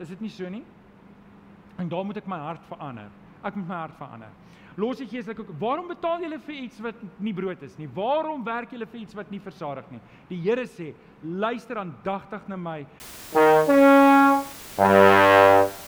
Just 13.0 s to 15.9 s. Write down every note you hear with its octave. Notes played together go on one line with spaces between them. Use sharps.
D#3
C#4
G2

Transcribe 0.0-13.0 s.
Is dit nie so nie? En daar moet ek my hart verander. Ek moet my hart verander. Los die geestelik ook. Waarom betaal julle vir iets wat nie brood is nie? Waarom werk julle vir iets wat nie versadig nie? Die Here sê, luister aandagtig na my